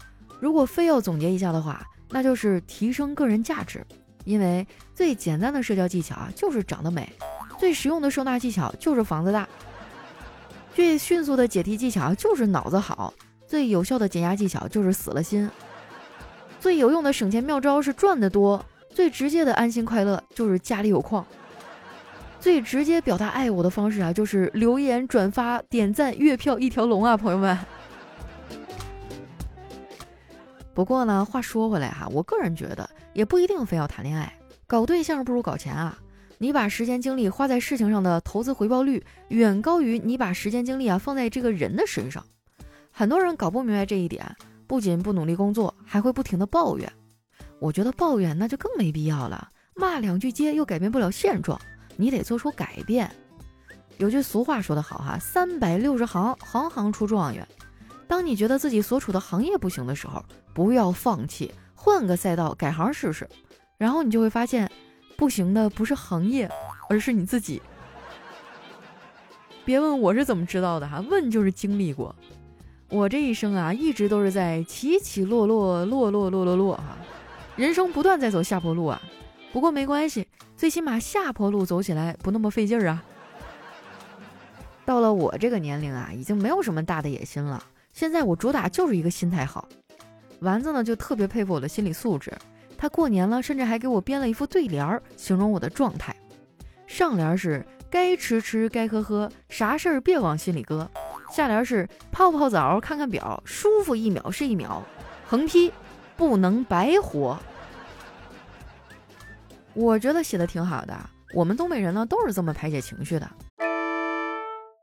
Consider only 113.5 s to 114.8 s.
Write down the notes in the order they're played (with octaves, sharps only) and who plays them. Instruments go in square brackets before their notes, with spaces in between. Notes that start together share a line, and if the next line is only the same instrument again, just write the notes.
[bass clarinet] E4 [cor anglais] A4 [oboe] D5 [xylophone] E5 A6 D#7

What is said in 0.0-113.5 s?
如果非要总结一下的话，那就是提升个人价值。因为最简单的社交技巧啊，就是长得美；最实用的收纳技巧就是房子大；最迅速的解题技巧就是脑子好；最有效的减压技巧就是死了心。最有用的省钱妙招是赚得多，最直接的安心快乐就是家里有矿。最直接表达爱我的方式啊，就是留言、转发、点赞、月票一条龙啊，朋友们。不过呢，话说回来哈，我个人觉得也不一定非要谈恋爱，搞对象不如搞钱啊。你把时间精力花在事情上的投资回报率远高于你把时间精力啊放在这个人的身上。很多人搞不明白这一点。不仅不努力工作，还会不停的抱怨。我觉得抱怨那就更没必要了，骂两句街又改变不了现状，你得做出改变。有句俗话说得好哈，三百六十行，行行出状元。当你觉得自己所处的行业不行的时候，不要放弃，换个赛道改行试试，然后你就会发现，不行的不是行业，而是你自己。别问我是怎么知道的哈，问就是经历过。我这一生啊，一直都是在起起落落，落落落落落哈，人生不断在走下坡路啊。不过没关系，最起码下坡路走起来不那么费劲儿啊。到了我这个年龄啊，已经没有什么大的野心了。现在我主打就是一个心态好。丸子呢就特别佩服我的心理素质，他过年了，甚至还给我编了一副对联儿，形容我的状态。上联是该吃吃，该喝喝，啥事儿别往心里搁。下联是泡泡澡，看看表，舒服一秒是一秒。横批不能白活。我觉得写的挺好的。我们东北人呢都是这么排解情绪的。